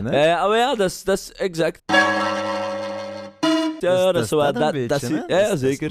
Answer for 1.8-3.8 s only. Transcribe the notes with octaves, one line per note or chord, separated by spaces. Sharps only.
G2 C#5
D#4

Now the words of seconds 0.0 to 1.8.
ja, Hè? ja, oh ja, dat is, dat is exact.